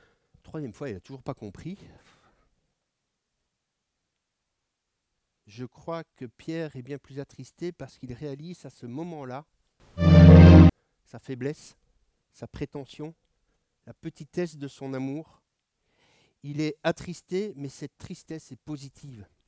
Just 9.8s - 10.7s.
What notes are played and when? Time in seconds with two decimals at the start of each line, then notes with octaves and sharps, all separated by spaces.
9.96 F2 D#3 D5
10.26 C5